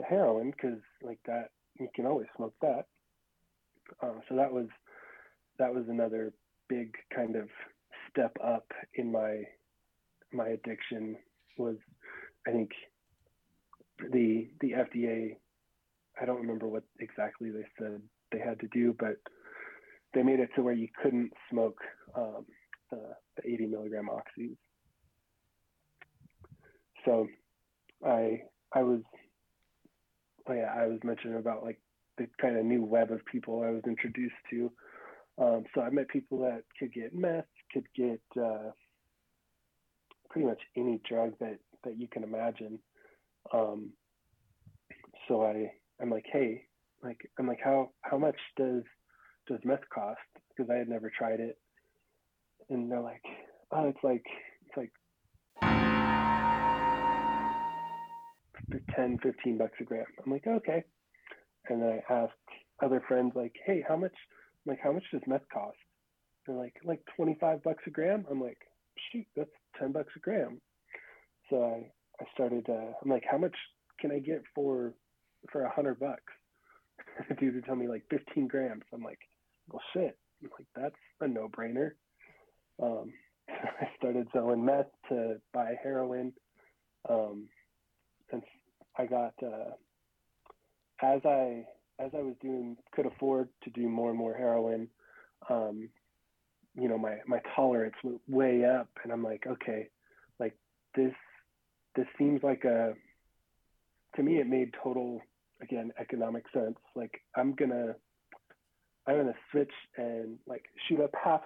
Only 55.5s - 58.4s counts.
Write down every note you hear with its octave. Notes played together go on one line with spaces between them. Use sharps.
A1 D2 A#5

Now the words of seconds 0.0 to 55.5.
heroin because like that you can always smoke that. Uh, so that was that was another big kind of step up in my my addiction was I think the the FDA I don't remember what exactly they said they had to do, but they made it to where you couldn't smoke um, the, the 80 milligram oxys. So I I was oh yeah I was mentioning about like the kind of new web of people I was introduced to. Um, so I met people that could get meth, could get uh, pretty much any drug that that you can imagine. Um, so I I'm like, hey, like I'm like, how how much does does meth cost? Because I had never tried it, and they're like, oh, it's like it's like